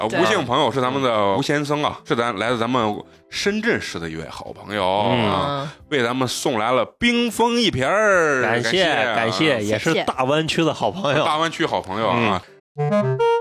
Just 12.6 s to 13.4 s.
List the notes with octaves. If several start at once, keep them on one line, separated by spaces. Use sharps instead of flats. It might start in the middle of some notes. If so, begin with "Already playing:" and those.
D3
G#3
C3
A#4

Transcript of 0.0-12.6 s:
吴姓朋友是咱们的吴先生啊，是咱来自咱们深圳市的一位好朋友嗯啊，嗯，为咱们送来了冰封一瓶儿，感谢感感谢，也是大湾区的好朋友。大湾区好朋友啊，嗯。